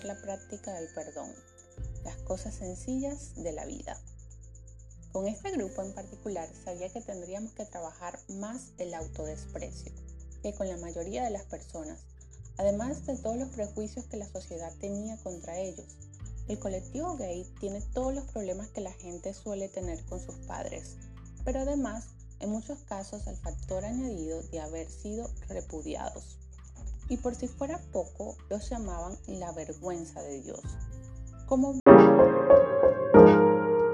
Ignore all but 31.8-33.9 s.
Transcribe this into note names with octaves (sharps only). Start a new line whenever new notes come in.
C#3 E3 G3 A#3 C#5
C5
C#5
C5
G#2 F3 G#3 A#4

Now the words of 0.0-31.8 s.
la práctica del perdón, las cosas sencillas de la vida. Con este grupo en particular sabía que tendríamos que trabajar más el autodesprecio que con la mayoría de las personas además de todos los prejuicios que la sociedad tenía contra ellos. El colectivo gay tiene todos los problemas que la gente suele tener con sus padres, pero además, en muchos casos, el factor añadido de haber sido repudiados. Y por si fuera poco, los llamaban la vergüenza de Dios. ¿Cómo